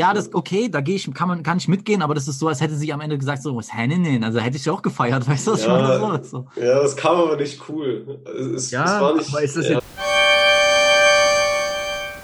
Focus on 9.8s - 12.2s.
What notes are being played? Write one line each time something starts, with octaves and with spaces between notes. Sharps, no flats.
D5 G5 C#6 G6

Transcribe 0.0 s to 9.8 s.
Ja, das okay, da gehe ich, kann man, kann ich mitgehen, aber das ist so, als hätte sie am Ende gesagt, so, was Hennen, also hätte ich auch gefeiert, weißt du, was ich Ja, meine? So, so. ja, das kam aber nicht cool. Es, es, Ja, es war nicht, aber ist das ja.